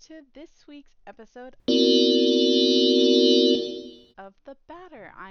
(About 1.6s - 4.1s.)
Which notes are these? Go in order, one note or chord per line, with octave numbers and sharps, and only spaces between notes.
B3 C4 E4 F#4 A#4 D5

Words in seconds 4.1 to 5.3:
of The Batter. I